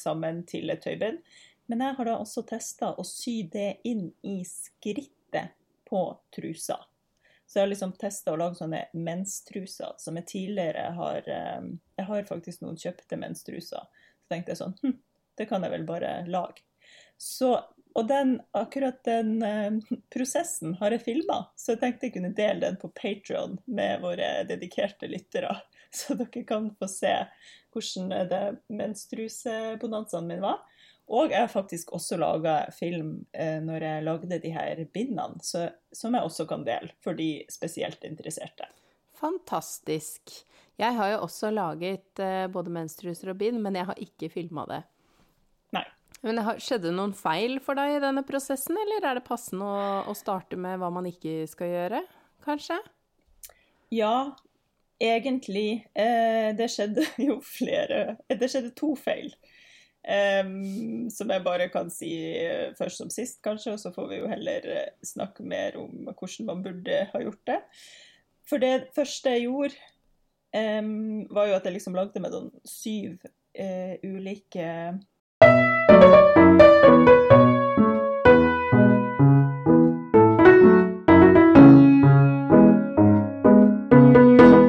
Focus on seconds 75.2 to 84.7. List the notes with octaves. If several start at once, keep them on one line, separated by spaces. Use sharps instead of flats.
B2 E5
F#3 A3 D5
C#5
D5
F#2 E4
D5
E3 B3 C#5
B4
B2 C#5
A3
E2 B4
B2 G#3
C#3
E3 B3
A2 A4
E4
F#4
F#3 A3
F#2 E4
F#4
E4
C#3 E3 A3 C#4
C#3
E3 G#3 B3
G#2
G#3 B3
C#3 B3
B3
E3 G#3 B3
B3